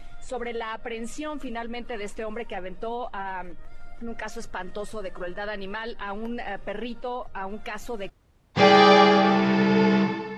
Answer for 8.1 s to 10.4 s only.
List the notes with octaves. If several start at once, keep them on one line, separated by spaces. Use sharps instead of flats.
G3 E4 G#4 D5 G5
A4